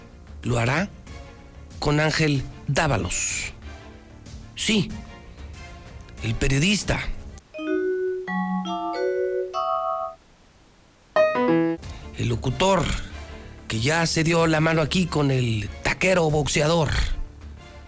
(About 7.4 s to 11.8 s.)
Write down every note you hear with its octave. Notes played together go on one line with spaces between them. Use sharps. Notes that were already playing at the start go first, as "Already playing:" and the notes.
D#4 D#5
F#4
F#3 G#5 C#6
E4 F5 A5 D6
F#4 B4 C#5
E5 F#5 C#6 D#6 E6
D#5
B3
E3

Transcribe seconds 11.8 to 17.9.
el locutor, que ya se dio la mano aquí con el taquero boxeador.